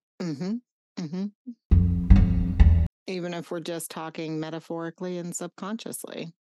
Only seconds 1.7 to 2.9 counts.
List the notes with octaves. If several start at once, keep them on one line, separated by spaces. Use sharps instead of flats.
F2
G2
F2
E2